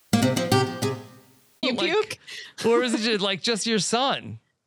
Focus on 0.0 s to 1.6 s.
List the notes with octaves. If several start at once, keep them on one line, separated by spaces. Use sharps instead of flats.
A#3
C3 C4
F3 C4
C3 G4
F3
C3 G#4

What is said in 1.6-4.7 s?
you Like, puke? or was it just, like just your son?